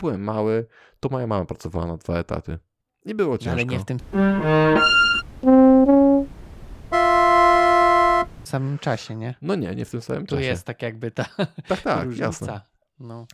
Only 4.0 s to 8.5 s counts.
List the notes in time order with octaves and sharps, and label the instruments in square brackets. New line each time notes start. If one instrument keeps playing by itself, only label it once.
[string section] G3
D#3
F6
[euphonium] C4
C#4
[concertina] F4 E5 C6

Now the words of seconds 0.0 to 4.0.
byłem mały, to moja mama pracowała na dwa etaty. I było No, ciężko. ale nie w tym